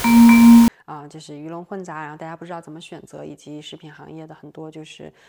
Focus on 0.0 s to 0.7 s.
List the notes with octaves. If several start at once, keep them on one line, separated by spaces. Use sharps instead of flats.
A#3
A#3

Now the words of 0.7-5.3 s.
啊，就是鱼龙混杂，然后大家不知道怎么选择，以及食品行业的很多就是